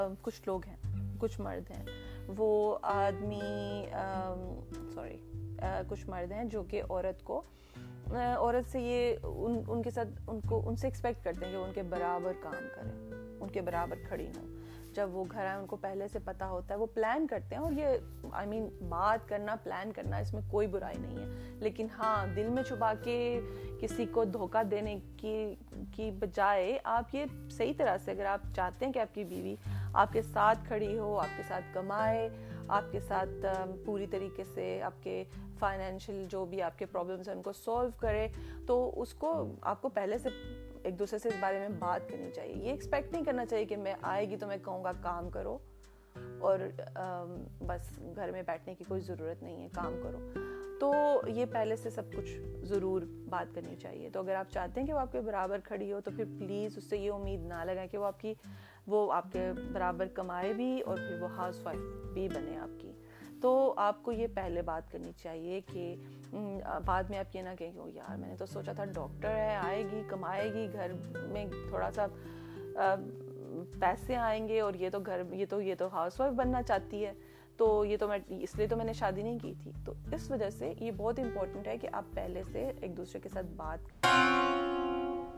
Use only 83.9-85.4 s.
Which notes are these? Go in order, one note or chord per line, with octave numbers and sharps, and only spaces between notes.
C4 C#4 F4 F#5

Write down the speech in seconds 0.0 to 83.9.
کچھ لوگ ہیں، کچھ مرد ہیں۔ وہ آدمی سوری کچھ مرد ہیں جو کہ عورت کو عورت سے یہ ان ان کے ساتھ، ان کو، ان سے ایکسپیکٹ کرتے ہیں کہ ان کے برابر کام کریں، ان کے برابر کھڑی ہوں۔ جب وہ گھر آئے، ان کو پہلے سے پتہ ہوتا ہے، وہ پلان کرتے ہیں اور یہ آئی مین بات کرنا پلان کرنا اس میں کوئی برائی نہیں ہے۔ لیکن ہاں دل میں چھپا کے کسی کو دھوکہ دینے کی کی بجائے آپ یہ صحیح طرح سے اگر آپ چاہتے ہیں کہ آپ کی بیوی آپ کے ساتھ کھڑی ہو، آپ کے ساتھ کمائے، آپ کے ساتھ پوری طریقے سے آپ کے فائنینشیل جو بھی آپ کے پرابلمس ہیں ان کو سولو کرے، تو اس کو آپ کو پہلے سے ایک دوسرے سے اس بارے میں بات کرنی چاہیے۔ یہ ایکسپیکٹ نہیں کرنا چاہیے کہ میں آئے گی تو میں کہوں گا کام کرو اور بس گھر میں بیٹھنے کی کوئی ضرورت نہیں ہے، کام کرو۔ تو یہ پہلے سے سب کچھ ضرور بات کرنی چاہیے۔ تو اگر آپ چاہتے ہیں کہ وہ آپ کے برابر کھڑی ہو تو پھر پلیز اس سے یہ امید نہ لگائیں کہ وہ آپ کی، وہ آپ کے برابر کمائے بھی اور پھر وہ ہاؤس وائف بھی بنے آپ کی۔ تو آپ کو یہ پہلے بات کرنی چاہیے کہ بعد میں آپ یہ نہ کہیں کہ یار، میں نے تو سوچا تھا ڈاکٹر ہے، آئے گی، کمائے گی، گھر میں تھوڑا سا پیسے آئیں گے اور یہ تو گھر، یہ تو یہ تو ہاؤس وائف بننا چاہتی ہے۔ تو یہ تو میں، اس لیے تو میں نے شادی نہیں کی تھی۔ تو اس وجہ سے یہ بہت امپورٹنٹ ہے کہ آپ پہلے سے ایک دوسرے کے ساتھ بات